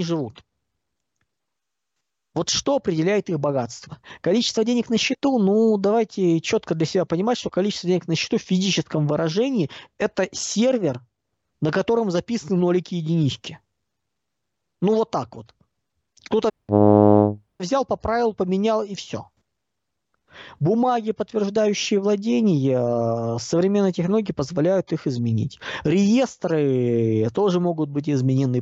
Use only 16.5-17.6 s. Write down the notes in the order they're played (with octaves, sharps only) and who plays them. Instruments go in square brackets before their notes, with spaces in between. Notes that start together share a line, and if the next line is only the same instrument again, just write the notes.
[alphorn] G#2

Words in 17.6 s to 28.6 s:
взял, поправил, поменял и все. Бумаги, подтверждающие владение, э, современные технологии позволяют их изменить. Реестры тоже могут быть изменены.